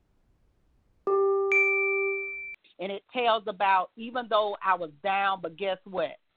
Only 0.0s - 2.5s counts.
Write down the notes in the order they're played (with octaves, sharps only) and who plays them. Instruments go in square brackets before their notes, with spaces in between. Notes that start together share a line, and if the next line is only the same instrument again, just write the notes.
[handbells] G4
[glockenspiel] D7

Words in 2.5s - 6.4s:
and it tells about even though I was down, but guess what?